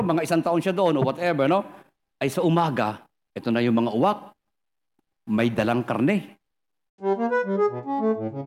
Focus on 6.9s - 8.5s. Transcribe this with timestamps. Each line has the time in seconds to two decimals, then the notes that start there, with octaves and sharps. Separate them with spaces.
7.01 G3
7.17 A#3
7.31 B4
7.45 G3
7.57 G#4
7.69 B2
7.85 C#4
7.99 A3
8.16 A2
8.31 C#3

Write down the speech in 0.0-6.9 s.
mga isang taon siya doon o whatever, no? Ay sa umaga, ito na yung mga uwak, may dalang karne.